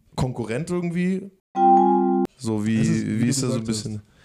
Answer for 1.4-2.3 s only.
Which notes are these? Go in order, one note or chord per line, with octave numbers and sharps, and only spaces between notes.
G3 C4 F4 G5
G#5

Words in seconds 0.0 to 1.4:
Konkurrent irgendwie?